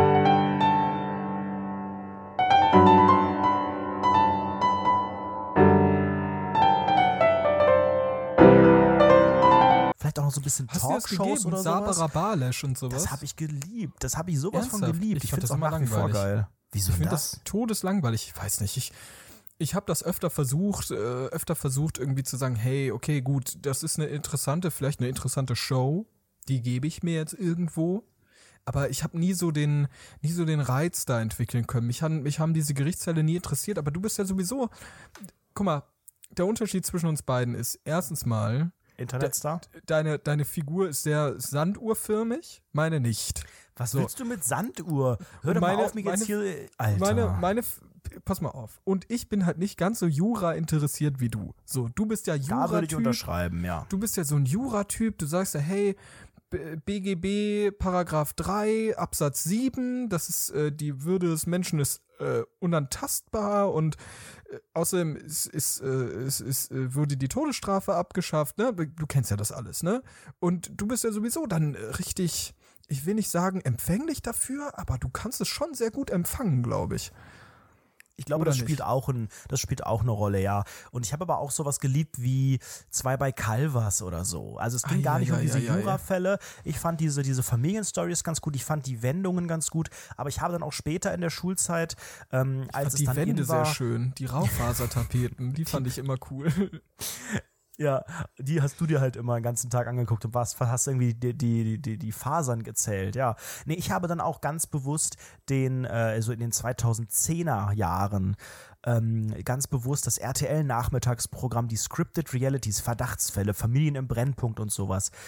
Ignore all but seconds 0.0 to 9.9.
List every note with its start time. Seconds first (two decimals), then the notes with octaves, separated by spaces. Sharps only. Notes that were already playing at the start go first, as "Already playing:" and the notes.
Already playing: G2 D3 G3 F#5
0.15 F#5
0.25 G5
0.61 A5
2.39 F#5
2.50 G5
2.62 A5
2.73 G2 F#3 B5
2.86 A5
2.98 B5
3.08 C6
3.44 B5
4.03 B5
4.14 A5
4.61 B5
4.85 B5
5.56 F#2 D3 G3
6.55 A5
6.62 G5
6.88 G5
6.97 F#5
7.21 E5
7.45 D5
7.60 D5
7.68 C5
8.38 C2 C3 E3 G3 B4
8.64 B4
9.00 D5
9.10 C5
9.42 B5
9.51 A5
9.61 G5
9.70 F#5